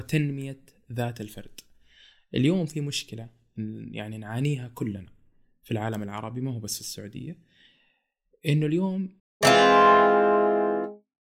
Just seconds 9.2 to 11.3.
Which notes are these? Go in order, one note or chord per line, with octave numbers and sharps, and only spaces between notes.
E3 G#3 C4 F4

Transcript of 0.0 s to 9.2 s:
تنمية ذات الفرد. اليوم في مشكلة يعني نعانيها كلنا في العالم العربي ما هو بس في السعودية إنه اليوم